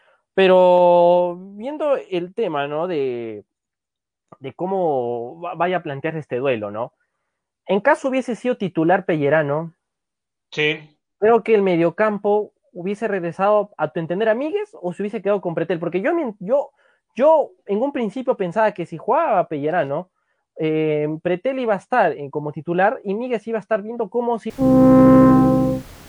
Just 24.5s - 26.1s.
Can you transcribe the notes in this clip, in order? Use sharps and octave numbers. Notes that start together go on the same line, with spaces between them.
C2 D#3 C4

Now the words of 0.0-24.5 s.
Pero viendo el tema, ¿no? De, de cómo vaya a plantearse este duelo, ¿no? En caso hubiese sido titular Pellerano, sí. creo que el mediocampo hubiese regresado a tu entender a Míguez o se hubiese quedado con Pretel, porque yo, yo, yo en un principio pensaba que si jugaba Pellerano, eh, Pretel iba a estar como titular y Míguez iba a estar viendo cómo se